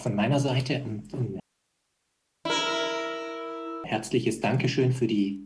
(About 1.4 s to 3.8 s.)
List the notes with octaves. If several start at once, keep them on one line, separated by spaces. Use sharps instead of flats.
E4 A#4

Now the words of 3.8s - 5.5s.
herzliches Dankeschön für die